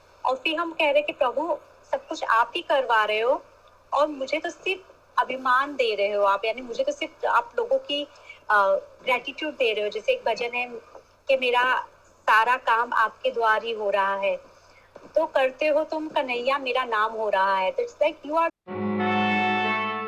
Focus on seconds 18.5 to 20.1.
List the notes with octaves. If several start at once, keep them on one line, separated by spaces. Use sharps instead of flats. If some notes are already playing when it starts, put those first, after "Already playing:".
G#2 F#3
F#4 A4
A3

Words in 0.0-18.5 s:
और फिर हम कह रहे कि प्रभु, सब कुछ आप ही करवा रहे हो, और मुझे तो सिर्फ़ अभिमान दे रहे हो आप, यानी मुझे तो सिर्फ़ आप लोगों की ग्रेटिट्यूड दे रहे हो। जैसे एक भजन है कि मेरा सारा काम आपके द्वार ही हो रहा है। तो करते हो तुम कन्हैया, मेरा नाम हो रहा है। तो it's like you are